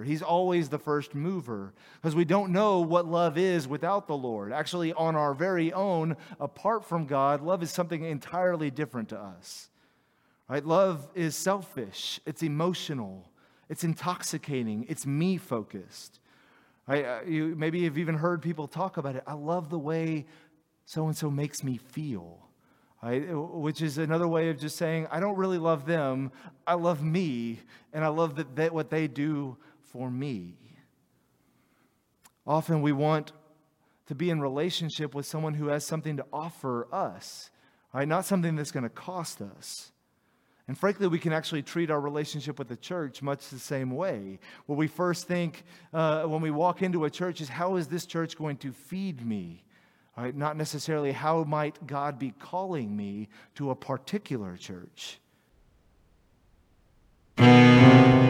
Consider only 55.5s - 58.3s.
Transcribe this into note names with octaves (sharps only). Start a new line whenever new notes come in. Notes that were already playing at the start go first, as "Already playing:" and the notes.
B2 D#3 B3
C3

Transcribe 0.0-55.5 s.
He's always the first mover. Because we don't know what love is without the Lord. Actually, on our very own, apart from God, love is something entirely different to us. Right? Love is selfish, it's emotional, it's intoxicating, it's me focused. I, you, maybe you've even heard people talk about it. I love the way so and so makes me feel. Right? Which is another way of just saying, I don't really love them. I love me, and I love that, that what they do for me. Often we want to be in relationship with someone who has something to offer us, right? not something that's going to cost us. And frankly, we can actually treat our relationship with the church much the same way. What we first think uh, when we walk into a church is, how is this church going to feed me? Right? Not necessarily how might God be calling me to a particular church